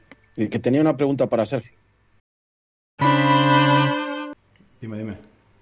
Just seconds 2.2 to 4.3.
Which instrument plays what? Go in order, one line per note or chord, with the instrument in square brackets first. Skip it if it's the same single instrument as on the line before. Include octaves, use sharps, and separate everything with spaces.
[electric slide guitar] C#3 [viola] D4 C5 [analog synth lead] B5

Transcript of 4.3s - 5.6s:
Dime, dime.